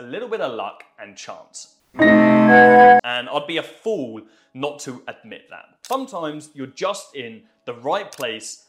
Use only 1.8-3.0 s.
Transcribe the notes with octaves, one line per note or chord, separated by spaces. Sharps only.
C3 A3 D#4 A#6
B4 F#5 G#6